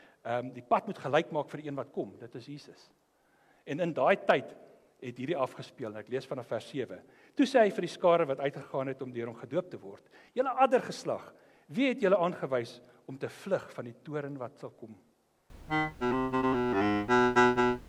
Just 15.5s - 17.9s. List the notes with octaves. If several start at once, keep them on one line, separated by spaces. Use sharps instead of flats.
D#3
B2
C3
C3
C3
B2
G2
G#2
B2
B2
B2